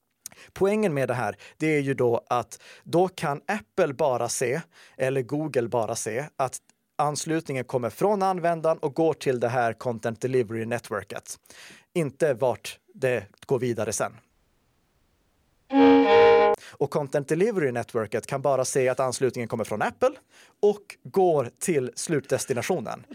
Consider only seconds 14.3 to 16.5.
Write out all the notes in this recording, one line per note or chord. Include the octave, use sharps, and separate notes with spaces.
C#4 A#4
G#3 A#4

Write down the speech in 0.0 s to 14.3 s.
Poängen med det här, det är ju då att då kan Apple bara se, eller Google bara se, att anslutningen kommer från användaren och går till det här Content Delivery Networket. Inte vart det går vidare sen.